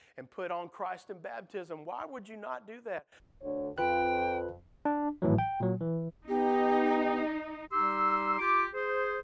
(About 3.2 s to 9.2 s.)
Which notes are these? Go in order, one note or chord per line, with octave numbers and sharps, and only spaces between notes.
D2 D3 C#5
F2 F4 B4 G5 F#6
D4
G#1 A2 E3 F#3
G5
A#2 F#3
E3
B3 D#4 G4
G3 D#4 G4 C6 E6
F4 G4 D6
G#4 C5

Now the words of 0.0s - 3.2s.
and put on Christ in baptism, why would you not do that?